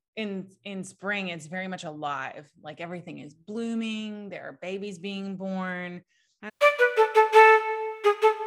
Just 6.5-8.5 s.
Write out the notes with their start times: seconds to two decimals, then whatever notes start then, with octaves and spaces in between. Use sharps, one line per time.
6.61 D5
6.79 B4
6.97 A4
7.15 A4
7.33 A4
8.04 G#4
8.22 A4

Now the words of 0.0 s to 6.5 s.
in in spring, it's very much alive. Like everything is blooming. There are babies being born. I